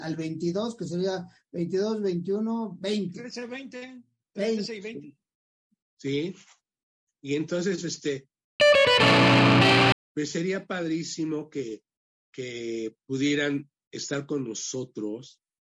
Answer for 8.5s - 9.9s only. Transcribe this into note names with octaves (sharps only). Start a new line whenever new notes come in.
D5
C#5
B4
B2 F#3 C#4 E4 A4
G4